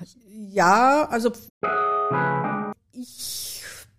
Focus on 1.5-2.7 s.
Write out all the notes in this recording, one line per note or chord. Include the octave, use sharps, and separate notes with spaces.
G#4 C#5 D#5 E5 F#5
C#3 F3 A3 C#4 B4
D2 D3 G#3 D4 D#5 G5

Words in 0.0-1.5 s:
ja, also